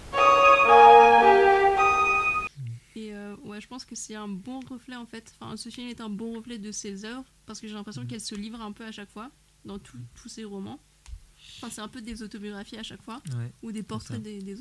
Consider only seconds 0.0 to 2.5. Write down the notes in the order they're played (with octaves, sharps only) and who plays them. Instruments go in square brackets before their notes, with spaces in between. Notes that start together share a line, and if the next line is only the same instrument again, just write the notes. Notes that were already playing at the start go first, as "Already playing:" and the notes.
[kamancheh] C#5 D#6
A#3 G#5
G4
D#6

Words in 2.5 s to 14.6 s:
Et euh, ouais, je pense que c'est un bon reflet en fait. Enfin, ce film est un bon reflet de ses œuvres parce que j'ai l'impression Mhm. qu'elle se livre un peu à chaque fois dans tout- tous ses romans. Enfin, c'est un peu des autobiographies à chaque fois Ouais, ou des portraits des, des